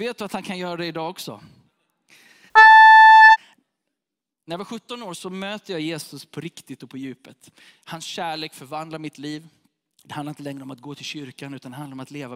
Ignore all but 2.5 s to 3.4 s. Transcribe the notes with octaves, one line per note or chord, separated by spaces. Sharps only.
A5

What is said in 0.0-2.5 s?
Vet du att han kan göra det idag också?